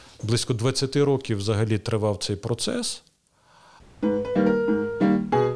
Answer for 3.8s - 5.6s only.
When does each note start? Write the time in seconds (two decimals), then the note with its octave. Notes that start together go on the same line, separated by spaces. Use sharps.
4.03 G#2 B4
4.25 B4
4.35 D#3 G3 A#3
4.46 A#4
4.68 G#2
5.00 D#3 G3 A#3
5.32 B2 G#4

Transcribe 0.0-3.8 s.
Близько 20 років взагалі тривав цей процес.